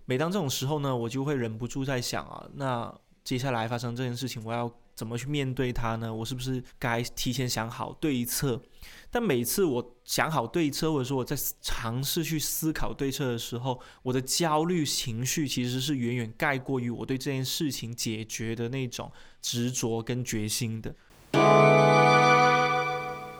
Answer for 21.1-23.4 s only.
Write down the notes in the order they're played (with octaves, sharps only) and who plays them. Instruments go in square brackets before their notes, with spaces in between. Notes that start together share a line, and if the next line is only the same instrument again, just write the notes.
[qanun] D3 G#3 E4 [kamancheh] B3 D6